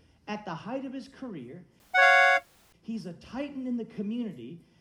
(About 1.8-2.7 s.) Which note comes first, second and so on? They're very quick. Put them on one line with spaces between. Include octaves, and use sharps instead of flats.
F#5 C#5 F5